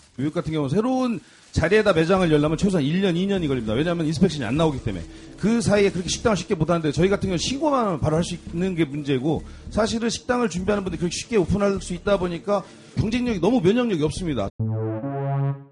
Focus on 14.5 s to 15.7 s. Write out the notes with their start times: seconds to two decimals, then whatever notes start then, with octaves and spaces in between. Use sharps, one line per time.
14.59 A2
15.03 C#3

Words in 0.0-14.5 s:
교육 같은 경우는 새로운 자리에다 매장을 열려면 최소한 1년, 2년이 걸립니다. 왜냐하면 인스펙션이 안 나오기 때문에. 그 사이에 그렇게 식당을 쉽게 못 하는데 저희 같은 경우는 신고만 하면 바로 할 수 있는 게 문제고 사실은 식당을 준비하는 분들이 그렇게 쉽게 오픈할 수 있다 보니까 경쟁력이 너무 면역력이 없습니다.